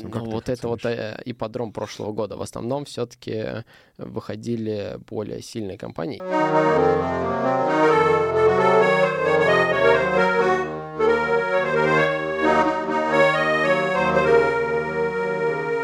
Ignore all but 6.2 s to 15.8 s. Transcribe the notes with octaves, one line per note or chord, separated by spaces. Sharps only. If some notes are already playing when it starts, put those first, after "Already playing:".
Already playing: F#3
D#4
D#3
D#4
F2 A#3
C4
C3 C4
A#3
F#3
C4
D#3
D#4
A#4
F2 A4
C3
A4
F#3 F#4
A4
D#3 C#5
C5
F2
C#5
C3 C#5
D#5
D#2 C#5
A#4
C5
F#3
A#4
D#2
F#4
D#3
D#2
A4
A#4
F#3
D#2 C#5
C5
A#4
D#3 C5
C#5
D#2
F#3 D#4
D#4
D#2
D#4
D#3
C#5
D#2 D#5
F#3 C#5
D#2 C5
C5
C#3 A#4
D#2
F#3
D#2
C#3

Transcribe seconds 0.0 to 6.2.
Ну, ну вот это вот ипподром прошлого года. В основном все-таки выходили более сильные компании.